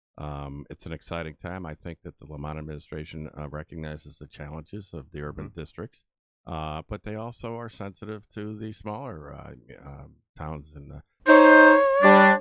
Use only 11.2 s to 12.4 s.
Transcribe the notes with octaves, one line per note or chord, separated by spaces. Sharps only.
D#4 C5 C#5
G3 D4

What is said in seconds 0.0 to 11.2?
Um, it's an exciting time. I think that the Lamont administration uh, recognizes the challenges of the urban Mm-hmm. districts, uh, but they also are sensitive to the smaller uh, um, towns and